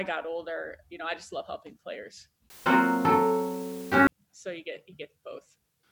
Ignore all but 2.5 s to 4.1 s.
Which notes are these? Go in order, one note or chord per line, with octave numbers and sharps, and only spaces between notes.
F#3 A#3 C4 F4 F#4
F#3 A4
C#4 F#4 G4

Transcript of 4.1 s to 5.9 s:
so you get you get both.